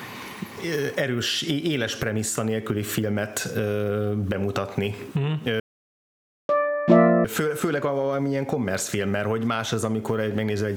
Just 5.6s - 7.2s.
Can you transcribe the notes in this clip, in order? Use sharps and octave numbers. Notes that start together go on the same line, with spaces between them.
D5
F3 A#3 F4 D5 E5